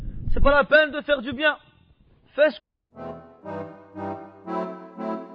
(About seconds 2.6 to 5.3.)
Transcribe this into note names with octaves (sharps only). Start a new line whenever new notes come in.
E2 B2 A3 C4
G2 E3 G3 D#4
G2 E3 G3 D#4
F#3 A3 C4 E4
F#3 A3 C4 E4